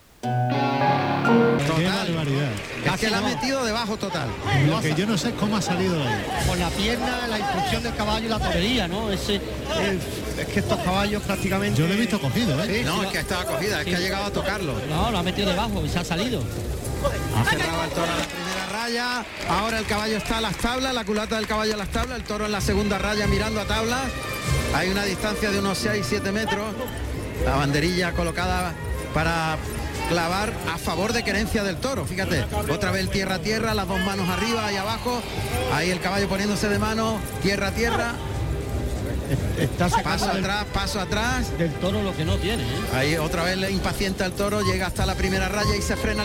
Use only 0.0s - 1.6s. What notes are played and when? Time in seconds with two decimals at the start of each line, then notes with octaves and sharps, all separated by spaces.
0.23 B2
0.52 C#4 G#4
0.81 C#3 F3 D5 G#5
1.25 F#2 A#3 D#4 A#4 F6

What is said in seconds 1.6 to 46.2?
¿eh? qué Total. barbaridad. Es que la ha metido debajo total. Lo que yo no sé es cómo ha salido de ahí. Con la pierna, la impulsión del caballo y la torería, ¿no? Ese, el- es que estos caballos prácticamente. Yo lo he visto cogido, ¿eh? Sí, No, sí, es que estaba cogida, es que ha llegado a tocarlo. No, lo ha metido debajo y se ha salido. Ha cerrado el toro en la primera raya. Ahora el caballo está a las tablas, la culata del caballo a las tablas, el toro en la segunda raya mirando a tablas. Hay una distancia de unos 6-7 metros. La banderilla colocada para clavar a favor de querencia del toro. Fíjate, otra vez tierra a tierra, las dos manos arriba y abajo. Ahí el caballo poniéndose de mano, tierra a tierra. Está Paso del- atrás, paso atrás. del toro lo que no tiene. ¿eh? Ahí otra vez le impacienta el toro, llega hasta la primera raya y se frena